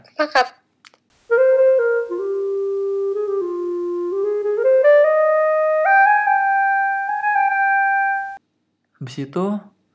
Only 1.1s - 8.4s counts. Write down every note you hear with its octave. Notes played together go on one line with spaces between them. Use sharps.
A#4
C5
C5
A#4
F4
G4
G#4
G4
F4
G4
G#4
G#4
A#4
C5
D5
D#5
G5
G#5
G5
G#5
G#5
G5
G5